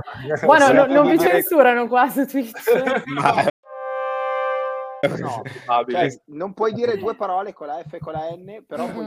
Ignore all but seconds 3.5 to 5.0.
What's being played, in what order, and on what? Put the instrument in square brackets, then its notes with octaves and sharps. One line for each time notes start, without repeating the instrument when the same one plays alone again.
[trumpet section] C5 D5 G5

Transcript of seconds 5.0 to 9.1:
No, probabile. Cioè, non puoi dire due parole con la F e con la N, però puoi